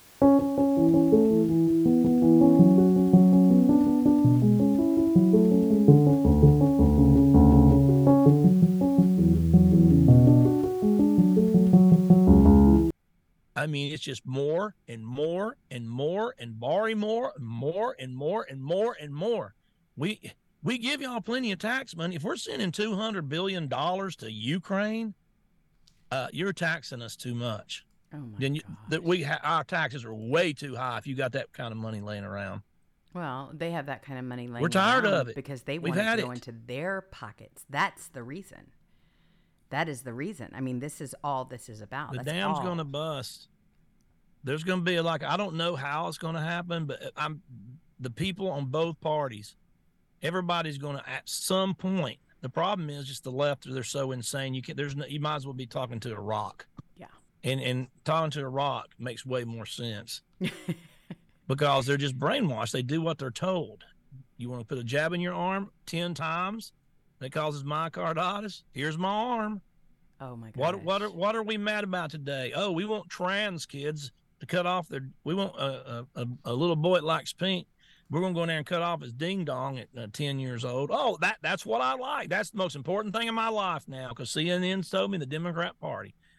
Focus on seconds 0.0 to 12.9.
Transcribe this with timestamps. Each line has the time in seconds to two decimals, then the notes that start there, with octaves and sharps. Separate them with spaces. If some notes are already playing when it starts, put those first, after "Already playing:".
0.22 C#4
0.39 C#4
0.58 C#4
0.77 E3
0.94 C#4
1.12 A3
1.30 E3
1.49 E3
1.67 E3
1.85 B3
2.04 B3
2.22 E3
2.41 C#4
2.59 F#3
2.78 F#4
2.96 C#4
3.13 F#3
3.33 C#4
3.50 B3
3.69 D4
3.86 B3
4.06 D4
4.24 B2
4.42 G#3
4.60 C#4
4.78 E4
4.97 E4
5.15 F#3
5.33 A3
5.51 C#4
5.70 G#3
5.88 D3
6.06 C#4
6.24 D2
6.43 D3
6.61 C#4
6.79 D2
6.98 C#3
7.15 C#3
7.34 D2
7.52 C#3
7.71 C#3
7.88 F#4
8.07 C#4
8.26 D3
8.44 F#3
8.62 F#3
8.81 C#4
8.98 F#3
9.17 E2
9.35 E2
9.53 F#3
9.72 E2
9.90 C#3
10.08 B2
10.27 D4
10.45 F#4
10.63 F#4
10.82 G#3
10.99 D4
11.18 F#3
11.36 A3
11.54 F#3
11.73 F#3
11.92 F#3
12.10 F#3
12.27 C#2
12.45 C#2
12.65 E3